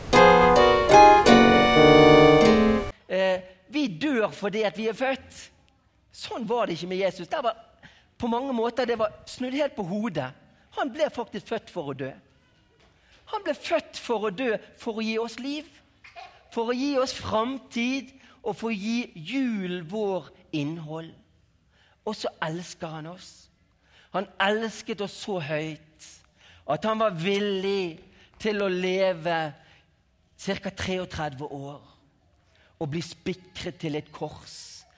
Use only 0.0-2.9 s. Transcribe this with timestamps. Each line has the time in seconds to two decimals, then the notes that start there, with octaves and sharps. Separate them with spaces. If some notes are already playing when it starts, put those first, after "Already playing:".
0.13 F3 B3 F4 G#4 C5
0.56 F#4 A#4 D5
0.89 D#4 F4 G4 G#4 F#5 G#5
1.26 F#1 D3 A#3 F#4 B4 D5 F#5
1.76 D3 D#3
2.41 G#3 A3 C4